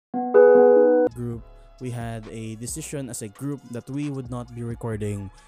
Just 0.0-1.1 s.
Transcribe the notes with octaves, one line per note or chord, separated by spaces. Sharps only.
B3
G#4 B4
B3
D#4